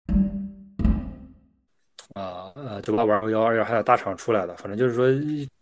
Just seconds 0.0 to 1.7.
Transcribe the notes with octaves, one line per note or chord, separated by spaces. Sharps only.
G3
A#3
C4